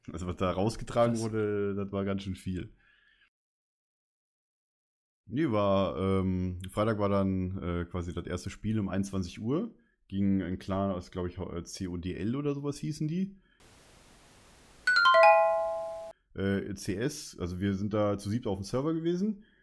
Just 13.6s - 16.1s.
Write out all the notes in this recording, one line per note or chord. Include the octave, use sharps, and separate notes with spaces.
F#6
F6
C6
E5
G#5